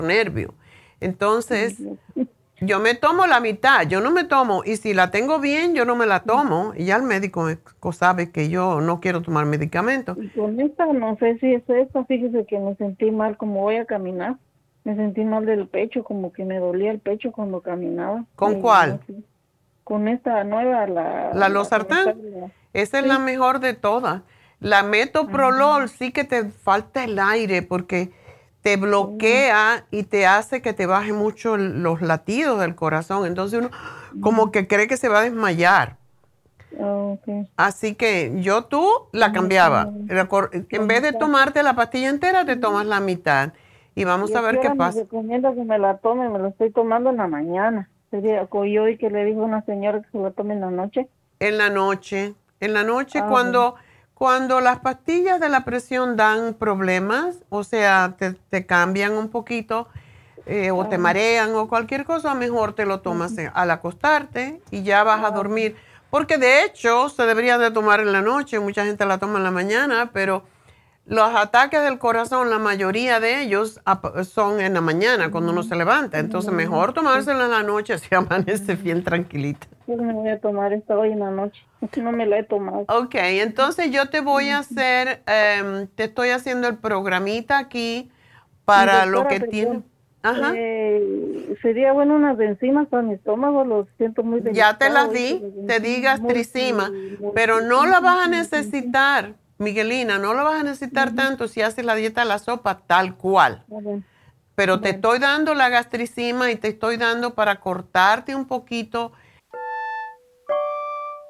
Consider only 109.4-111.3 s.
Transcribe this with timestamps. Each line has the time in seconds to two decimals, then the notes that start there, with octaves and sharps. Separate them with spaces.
109.54 B4 A5
110.49 D5 F#5 C#6 D6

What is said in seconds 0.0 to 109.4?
nervio. Entonces, yo me tomo la mitad, yo no me tomo, y si la tengo bien, yo no me la tomo. Y ya el médico sabe que yo no quiero tomar medicamentos. Y con esta, no sé si es esta, fíjese que me sentí mal como voy a caminar. Me sentí mal del pecho, como que me dolía el pecho cuando caminaba. ¿Con Y cuál? no sé, Con esta nueva, la... La losartán. Esa es la mejor de todas. La metoprolol sí que te falta el aire porque te bloquea y te hace que te baje mucho los latidos del corazón. Entonces uno como que cree que se va a desmayar. Ah, Así que yo tú la cambiaba. En vez de tomarte la pastilla entera, te tomas la mitad. y vamos ¿Y a ver qué hora me pasa. recomienda que me la tome? Me la estoy tomando en la mañana. Sería como yo y que le dijo una señora que se la tome en la noche. En la noche, en la noche Ah, cuando, cuando las pastillas de la presión dan problemas, o sea, te, te cambian un poquito eh, o te marean o cualquier cosa, mejor te lo tomas al acostarte y ya vas a dormir. Porque de hecho se debería de tomar en la noche, mucha gente la toma en la mañana, pero los ataques del corazón, la mayoría de ellos son en la mañana, cuando uno se levanta. Entonces mejor tomársela en la noche si amanece bien tranquilita. Yo me voy a tomar esta hoy en la noche. No me la he tomado. Ok, entonces yo te voy a hacer, em, te estoy haciendo el programita aquí para lo que tiene. Ajá. eh, sería bueno unas enzimas para mi estómago, lo siento muy Ya te las di, te di gastricima, pero no la vas a necesitar, Miguelina, no la vas a necesitar tanto si haces la dieta de la sopa tal cual. Pero te estoy dando la gastricima y te estoy dando para cortarte un poquito